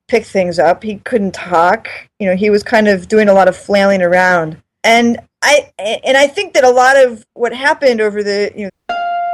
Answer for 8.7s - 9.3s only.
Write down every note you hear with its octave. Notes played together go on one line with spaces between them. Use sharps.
F5